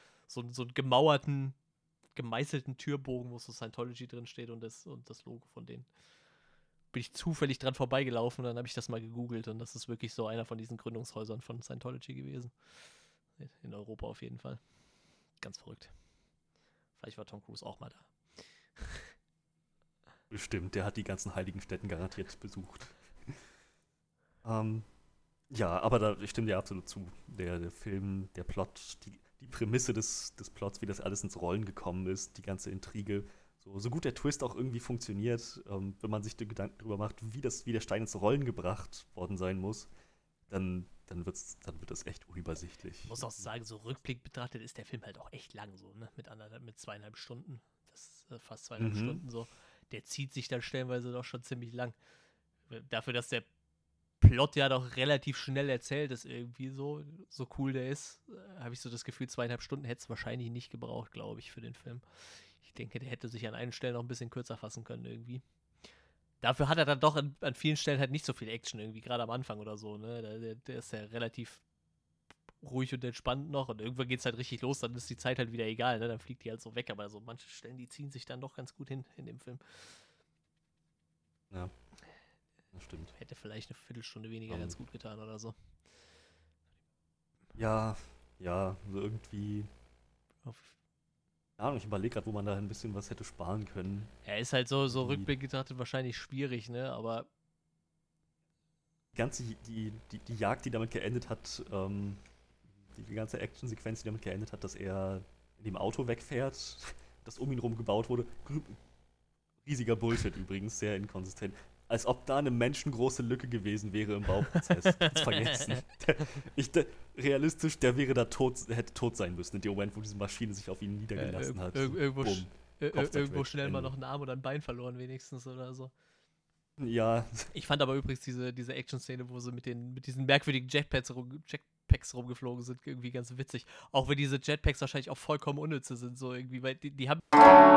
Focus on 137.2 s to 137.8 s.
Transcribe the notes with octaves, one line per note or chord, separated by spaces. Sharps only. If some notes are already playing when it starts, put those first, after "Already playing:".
D3 F#3 A3 C#4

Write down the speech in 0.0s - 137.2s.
so, so einen gemauerten, gemeißelten Türbogen, wo so Scientology drin steht und das, und das Logo von denen bin ich zufällig dran vorbeigelaufen und dann habe ich das mal gegoogelt und das ist wirklich so einer von diesen Gründungshäusern von Scientology gewesen. In Europa auf jeden Fall. Ganz verrückt. Vielleicht war Tom Cruise auch mal da. Bestimmt, der hat die ganzen heiligen Städten garantiert besucht. ähm, ja, aber da ich stimme dir absolut zu. Der, der Film, der Plot, die, die Prämisse des, des Plots, wie das alles ins Rollen gekommen ist, die ganze Intrige, so, so gut der Twist auch irgendwie funktioniert, ähm, wenn man sich Gedanken darüber macht, wie, das, wie der Stein ins Rollen gebracht worden sein muss, dann, dann, wird's, dann wird das echt unübersichtlich. Ich muss auch sagen, so Rückblick betrachtet ist der Film halt auch echt lang so, ne? Mit, anderthalb, mit zweieinhalb Stunden. Das ist äh, fast zweieinhalb mhm. Stunden so. Der zieht sich dann stellenweise doch schon ziemlich lang. Dafür, dass der Plot ja doch relativ schnell erzählt ist, irgendwie so, so cool der ist, äh, habe ich so das Gefühl, zweieinhalb Stunden hätte es wahrscheinlich nicht gebraucht, glaube ich, für den Film. Ich denke, der hätte sich an einen Stellen noch ein bisschen kürzer fassen können irgendwie. Dafür hat er dann doch an, an vielen Stellen halt nicht so viel Action irgendwie, gerade am Anfang oder so, ne? Der, der ist ja relativ ruhig und entspannt noch und irgendwann geht es halt richtig los, dann ist die Zeit halt wieder egal, ne? Dann fliegt die halt so weg, aber so manche Stellen, die ziehen sich dann doch ganz gut hin in dem Film. Ja. Das stimmt. Hätte vielleicht eine Viertelstunde weniger um, ganz gut getan oder so. Ja, ja, so irgendwie. Auf ja, ich überlege gerade, wo man da ein bisschen was hätte sparen können. Er ist halt so, so rückblickend betrachtet wahrscheinlich schwierig, ne? Aber. Die ganze, die, die, die Jagd, die damit geendet hat, ähm, die, die ganze Actionsequenz, die damit geendet hat, dass er in dem Auto wegfährt, das um ihn rum gebaut wurde. Riesiger Bullshit übrigens, sehr inkonsistent als ob da eine menschengroße Lücke gewesen wäre im Bauprozess. Das vergessen. Der, ich, der, realistisch, der wäre da tot, hätte tot sein müssen in dem Moment, wo diese Maschine sich auf ihn niedergelassen äh, hat. irgendwo, Bumm, irgendwo schnell mal noch einen Arm oder ein Bein verloren, wenigstens oder so. Ja. Ich fand aber übrigens diese, diese Action-Szene, wo sie mit, den, mit diesen merkwürdigen Jetpads, Jet, Jetpacks rumgeflogen sind, irgendwie ganz witzig. Auch wenn diese Jetpacks wahrscheinlich auch vollkommen unnütze sind, so irgendwie, weil die, die haben